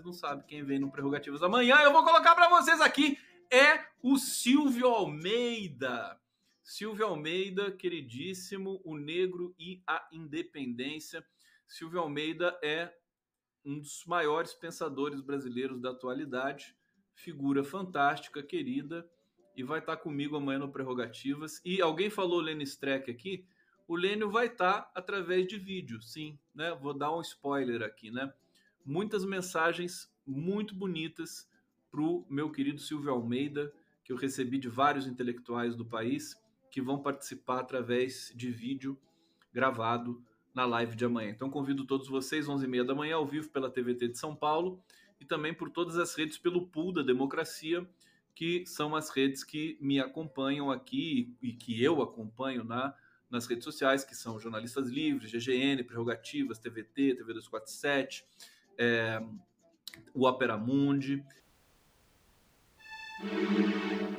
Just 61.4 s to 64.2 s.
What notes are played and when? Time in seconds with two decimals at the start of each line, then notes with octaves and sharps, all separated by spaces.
62.76 A5
63.17 G3 G#3 D#4 E4 F#4 A4